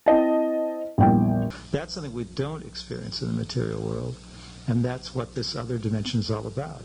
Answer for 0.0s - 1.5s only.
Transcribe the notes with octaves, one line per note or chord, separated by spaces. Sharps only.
C4 E4 D#5 A5
A#1 E2 G3 G5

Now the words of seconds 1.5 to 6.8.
That's something we don't experience in the material world, and that's what this other dimension is all about.